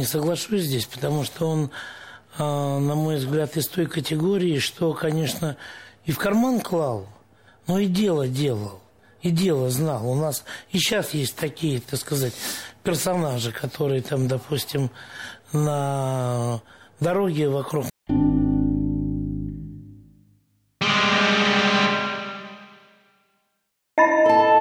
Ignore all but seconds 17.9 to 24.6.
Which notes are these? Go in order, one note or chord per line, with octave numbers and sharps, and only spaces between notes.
G#1 C4 D4
G3 G#3
E4 D#5 B5 A6
A4 A5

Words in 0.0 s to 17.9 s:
соглашусь здесь, потому что он, а, на мой взгляд, из той категории, что, конечно, и в карман клал, но и дело делал. И дело знал. У нас и сейчас есть такие, так сказать, персонажи, которые там, допустим, на дороге вокруг